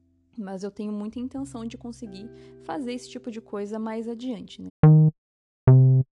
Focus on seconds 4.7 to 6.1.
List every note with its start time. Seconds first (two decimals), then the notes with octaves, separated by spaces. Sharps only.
4.83 D#3
5.67 C3